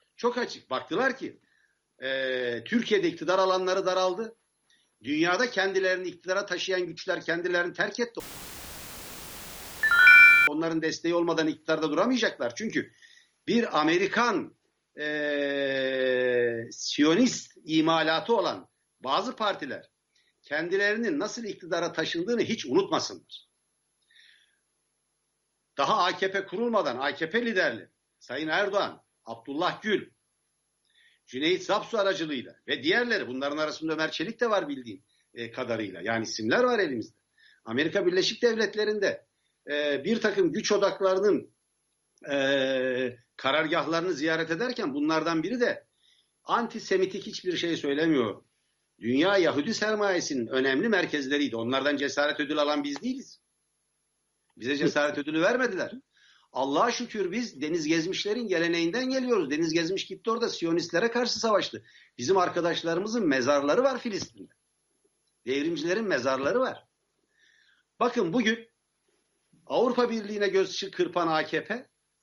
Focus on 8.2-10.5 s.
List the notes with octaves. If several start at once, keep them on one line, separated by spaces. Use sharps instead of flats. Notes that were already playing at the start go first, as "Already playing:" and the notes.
A6
F6
F#6
D7